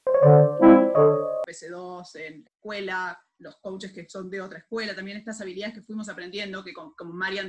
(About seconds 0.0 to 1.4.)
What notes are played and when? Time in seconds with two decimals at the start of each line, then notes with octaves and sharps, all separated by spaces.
0.07 C5
0.14 C#5
0.22 D3 C5 D5
0.60 F3 G#3 C4 E4
0.95 D3 C#5 D#5